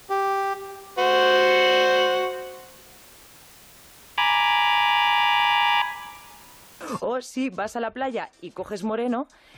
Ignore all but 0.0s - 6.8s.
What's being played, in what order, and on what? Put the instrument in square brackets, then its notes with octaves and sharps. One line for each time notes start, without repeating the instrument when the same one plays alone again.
[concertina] G4
[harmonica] F#4 C5 F#5
[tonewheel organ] G#5 A#5 B5 D6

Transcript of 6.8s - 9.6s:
O si vas a la playa y coges moreno,